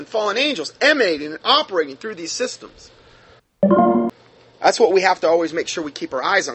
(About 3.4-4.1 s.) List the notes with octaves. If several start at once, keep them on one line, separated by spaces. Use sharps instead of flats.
G3
F4
A#3